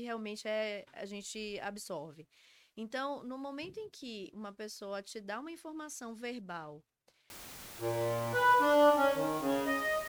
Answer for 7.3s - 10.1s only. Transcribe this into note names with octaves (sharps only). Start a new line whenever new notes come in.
A#2
B4
D4
C#4
D#3
C#3
D#5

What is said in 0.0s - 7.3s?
realmente é, a gente absorve. Então, no momento em que uma pessoa te dá uma informação verbal